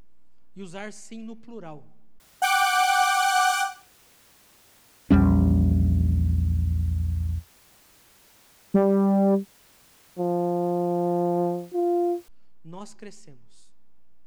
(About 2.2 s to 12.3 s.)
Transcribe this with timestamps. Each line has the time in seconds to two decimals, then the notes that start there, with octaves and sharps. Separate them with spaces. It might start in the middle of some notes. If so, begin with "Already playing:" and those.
2.42 F#5 G5 D6 F#6
5.11 A#1 E2 G3 C#4
8.74 G3
10.19 F3
11.73 F4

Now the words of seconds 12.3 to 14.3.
Nós crescemos.